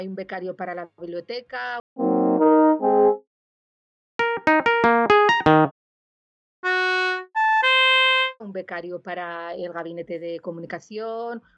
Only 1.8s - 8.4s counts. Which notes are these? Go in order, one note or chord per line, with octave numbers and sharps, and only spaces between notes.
F#3 A#3 C4 D#4
D#4 A#4
G#3 C4 G#4
A#4
D#4
A#4
A#3
G#4
A#5
D#3
F#4
A5
C5